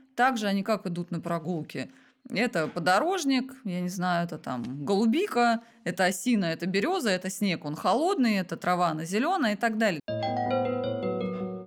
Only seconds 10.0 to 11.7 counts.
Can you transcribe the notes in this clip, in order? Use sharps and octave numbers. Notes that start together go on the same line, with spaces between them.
A2 D#5
G5
B3
F#5
B3 C5
B3 B4
A2 C#5
F#3 B4
F#3 A#4
F#3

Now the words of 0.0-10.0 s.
также они как идут на прогулки. Это подорожник, я не знаю, это там голубика, это осина, это береза, это снег, он холодный, это трава, она зеленая и так далее.